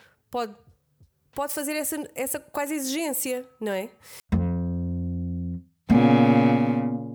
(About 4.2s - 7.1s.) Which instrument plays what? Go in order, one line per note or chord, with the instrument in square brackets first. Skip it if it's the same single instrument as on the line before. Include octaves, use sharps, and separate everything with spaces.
[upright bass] F2
[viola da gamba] A#2 C#3 [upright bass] B3